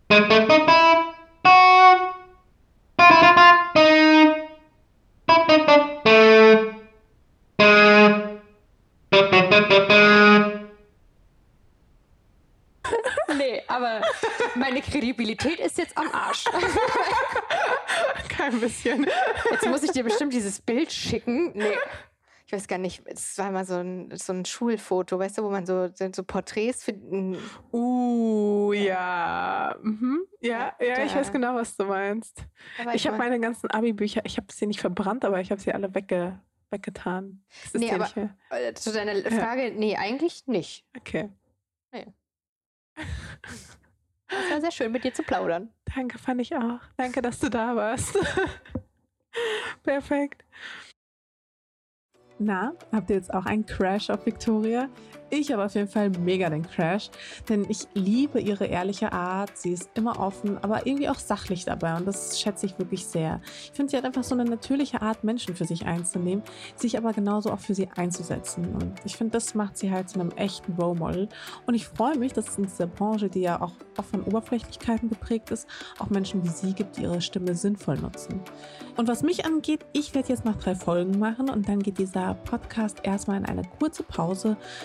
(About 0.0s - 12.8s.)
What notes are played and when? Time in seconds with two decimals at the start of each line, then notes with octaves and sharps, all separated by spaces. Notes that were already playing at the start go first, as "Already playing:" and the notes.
0.11 G#3
0.30 A3
0.50 D#4
0.68 E4
1.45 F#4
2.99 F4
3.11 E4
3.23 F4
3.37 F4
3.76 D#4
5.29 E4
5.49 D#4
5.68 D4
6.06 A3
7.60 G#3
9.13 G3
9.33 F#3
9.52 G#3
9.70 G3
9.90 G#3